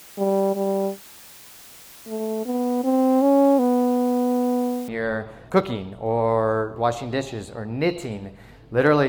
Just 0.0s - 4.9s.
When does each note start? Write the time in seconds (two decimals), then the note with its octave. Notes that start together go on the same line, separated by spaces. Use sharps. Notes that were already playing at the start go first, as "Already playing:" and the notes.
0.18 G3
0.55 G3
2.07 A3
2.46 B3
2.84 C4
3.21 C#4
3.59 B3